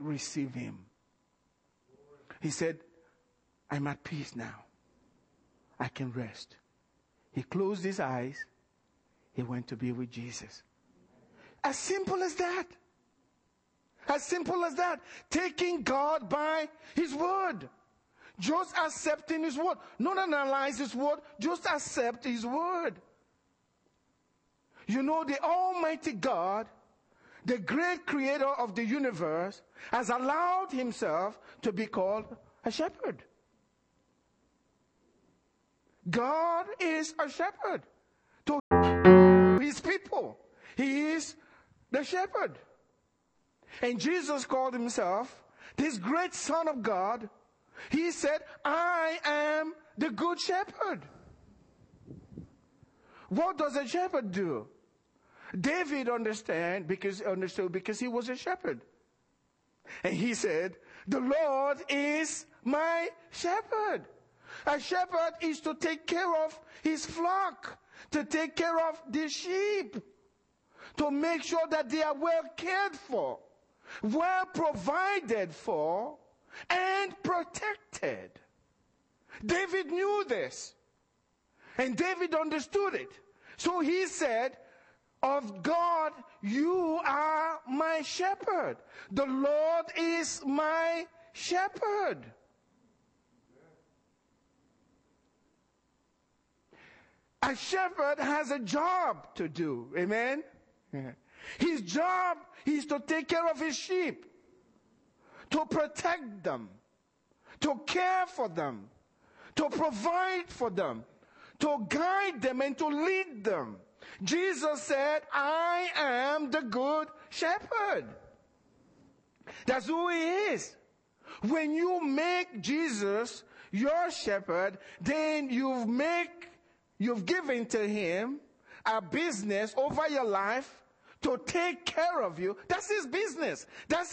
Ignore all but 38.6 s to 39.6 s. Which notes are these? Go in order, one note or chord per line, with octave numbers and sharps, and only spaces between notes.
F2
F#3